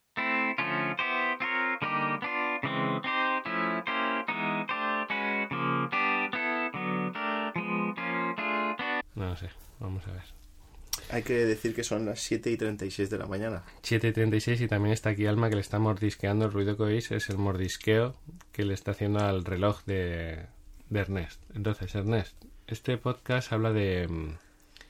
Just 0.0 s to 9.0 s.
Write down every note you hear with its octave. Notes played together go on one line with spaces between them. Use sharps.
A3 C4 E4
D3 F3 A3 C#4 F4
B3 E4 G4 C5
C4 F4 A#4 C#5
D3 G3 A#3 D#4 G4
B3 D4 F4
C#3 E3 G#3 C4
C4 D#4 G4 C5
F3 A3 C#4 E4
A#3 C#4 E4 G4 C5
E3 G#3 B3 D#4
A3 D4 G4 C5
G#3 C#4 F#4 B4
C#3 F3 A#3
G3 B3 D4 G4
B3 E4 A4
D3 F#3 B3
A3 D4 G4 A#4
F3 G#3 B3
F3 A#3 C#4 F4
A3 D4 F4 G#4
B3 D4 F#4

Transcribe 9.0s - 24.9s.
No lo sé. Vamos a ver. Hay que decir que son las 7 y 36 de la mañana. 7.36 y también está aquí Alma que le está mordisqueando. El ruido que oís es el mordisqueo que le está haciendo al reloj de, de Ernest. Entonces, Ernest, este podcast habla de, mm,